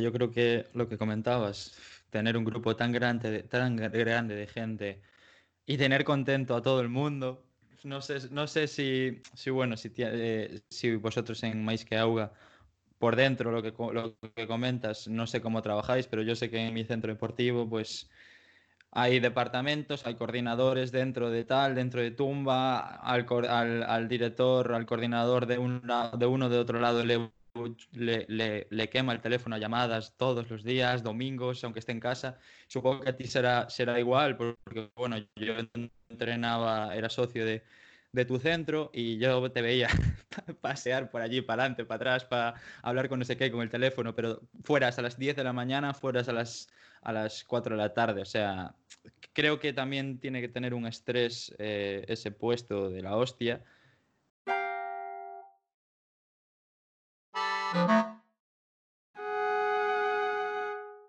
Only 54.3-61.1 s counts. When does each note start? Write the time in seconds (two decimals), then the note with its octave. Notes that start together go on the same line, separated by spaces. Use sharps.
54.47 G4 F5 G5 A#5
57.35 G3 A4 B5
57.73 D3 F3 G3 B4
57.88 F#3 A3 B3
59.21 G#4 F#5